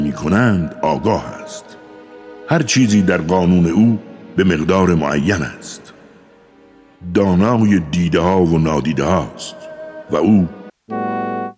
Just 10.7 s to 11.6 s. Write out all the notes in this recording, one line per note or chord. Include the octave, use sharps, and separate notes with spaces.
A2 G3 A3 B3 F#4